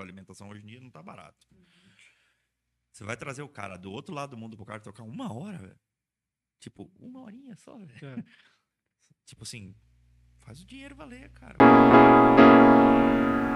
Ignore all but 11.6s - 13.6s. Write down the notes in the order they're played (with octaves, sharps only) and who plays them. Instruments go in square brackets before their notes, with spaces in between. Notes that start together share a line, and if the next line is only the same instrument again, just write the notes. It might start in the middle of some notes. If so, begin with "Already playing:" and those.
Already playing: [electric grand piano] B2 A#3 C#4 E4 G#4
B2 A#3 C#4 E4 G#4
B2 A#3 C#4 E4 G#4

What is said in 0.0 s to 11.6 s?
alimentação hoje em dia não tá barato. Você vai trazer o cara do outro lado do mundo pro cara tocar uma hora, velho. Tipo, uma horinha só, velho. É. Tipo assim, faz o dinheiro valer, cara.